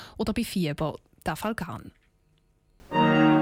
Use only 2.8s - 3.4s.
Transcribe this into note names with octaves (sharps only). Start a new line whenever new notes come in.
D#3 F#3 A#3 D#4 A#5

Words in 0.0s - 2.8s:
oder bei Fieber Dafalgan.